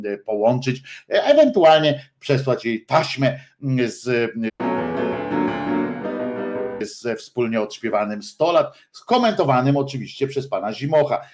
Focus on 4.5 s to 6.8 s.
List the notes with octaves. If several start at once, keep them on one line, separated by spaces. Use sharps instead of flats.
B2 F#3 A3 C#4
E2
B2 F#3 A3 C#4
D2
D3 F#3 A#3
D2
D3 F#3 A#3
B2
G3 B3 D#4
B2
G3 B3 D#4
C#2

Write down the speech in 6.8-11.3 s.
ze wspólnie odśpiewanym 100 lat, skomentowanym oczywiście przez pana Zimocha.